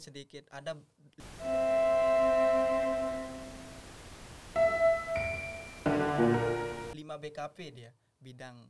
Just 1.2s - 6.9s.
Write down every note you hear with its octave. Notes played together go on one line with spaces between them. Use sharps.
C4 E5
E5
D7
D3
A#2
A#4